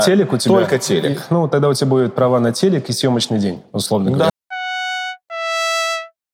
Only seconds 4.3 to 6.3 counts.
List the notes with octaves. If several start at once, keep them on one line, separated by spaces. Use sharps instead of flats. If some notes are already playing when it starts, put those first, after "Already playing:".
F#5
E5